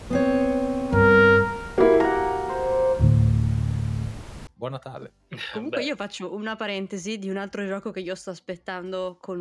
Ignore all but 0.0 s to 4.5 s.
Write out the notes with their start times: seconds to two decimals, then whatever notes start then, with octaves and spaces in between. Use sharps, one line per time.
0.10 B3 C4 C#5
0.92 G2 A#4
1.78 A#3 E4 F#4 G4
2.00 A#3 F#5 A#5
2.49 C5
3.00 D2 A2 D3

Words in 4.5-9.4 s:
Buon Natale. Comunque Beh, io faccio una parentesi di un altro gioco che io sto aspettando con